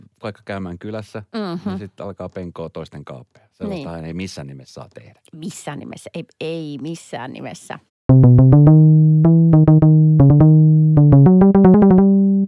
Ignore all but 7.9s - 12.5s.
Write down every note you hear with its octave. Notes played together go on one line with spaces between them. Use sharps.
C3
B2
C3
D3
D#3
E3
D#3
D#3
D#3
C#3
D3
D#3
D3
C#3
F#3
G3
G3
F#3
G#3
G3
F#3
G3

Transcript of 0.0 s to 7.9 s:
vaikka käymään kylässä, mm-hmm. niin sitten alkaa penkoa toisten kaappeja. Sellaista Niin. ei missään nimessä saa tehdä. Missään nimessä. Ei, ei missään nimessä.